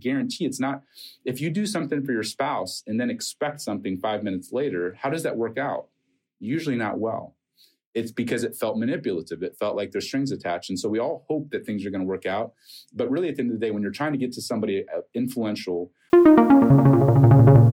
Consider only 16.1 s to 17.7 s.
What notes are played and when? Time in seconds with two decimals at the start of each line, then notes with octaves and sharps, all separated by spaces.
16.13 F4
16.25 D#4
16.37 A#3
16.50 C#4
16.62 A#2
16.70 C#3
16.78 A#2
16.85 C#3
16.93 A#2
17.01 C#3
17.08 A#2
17.15 C#3
17.23 A#2
17.31 C#3
17.39 A#2
17.47 C#3
17.55 A#2